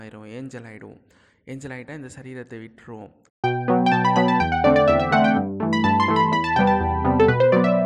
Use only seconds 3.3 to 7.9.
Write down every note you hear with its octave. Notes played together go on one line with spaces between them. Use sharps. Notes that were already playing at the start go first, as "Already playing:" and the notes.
B2 G5
F#3 B3
G5
B2 A5
B5
F#3 B3 B5
A5
E2 G5
F#5
D3 A3 C4 D5
D5
E2 E5
E5
D3 A3 C4 F#5
G5
G2
E3 A3
B5
G2 A5
C6
E3 A3
B5
E2 B5
A5
C3 G3 B3 G5
A5
E2
C3 G3 B3
A4
B2 B4
C5
F#3 B3 D5
E5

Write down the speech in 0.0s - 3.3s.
ஆயிடுவோம் ஏஞ்சல் ஆகிடுவோம் ஏஞ்சல் ஆகிட்டால் இந்த சரீரத்தை விட்டுருவோம்.